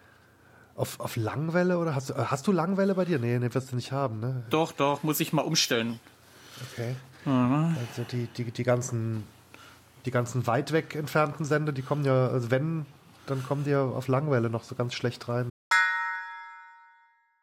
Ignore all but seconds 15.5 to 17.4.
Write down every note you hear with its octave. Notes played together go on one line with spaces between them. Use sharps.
A#5 E6 F#6 G#6 A#6 C7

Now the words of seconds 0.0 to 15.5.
Auf, auf Langwelle oder hast du, hast du Langwelle bei dir? Nee, nee, wirst du nicht haben, ne? Doch, doch, muss ich mal umstellen. Okay. Mhm. Also die, die, die ganzen, die ganzen weit weg entfernten Sender, die kommen ja, also wenn, dann kommen die ja auf Langwelle noch so ganz schlecht rein.